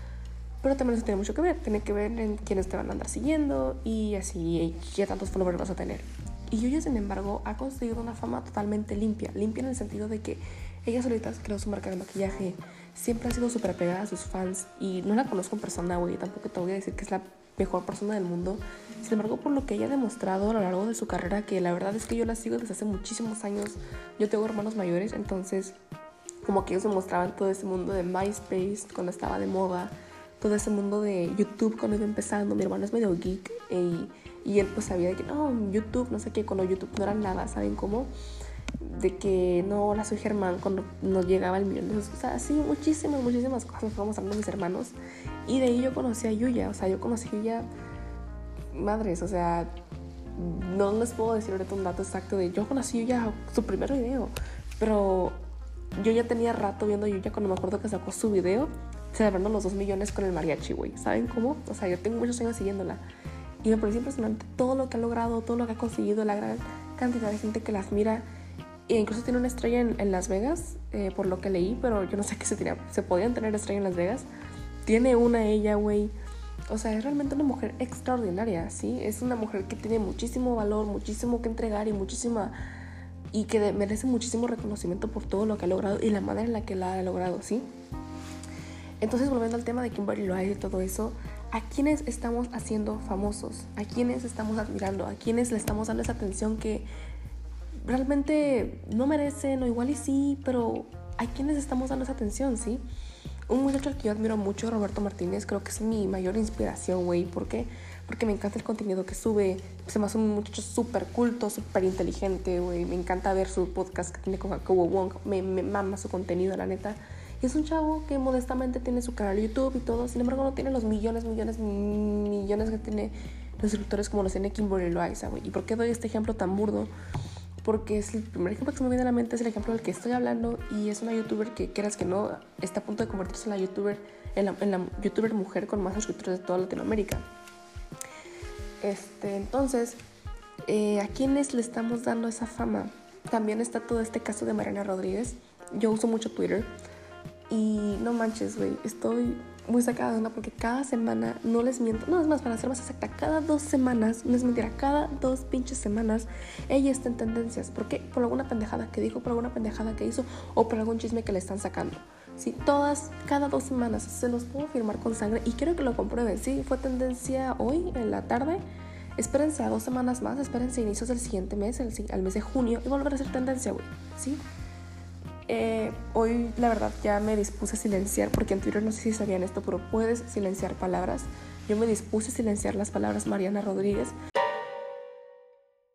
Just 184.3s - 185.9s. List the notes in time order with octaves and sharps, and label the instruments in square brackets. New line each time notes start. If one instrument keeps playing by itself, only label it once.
[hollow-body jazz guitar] B4 C#5 D5 G5 A#5 B5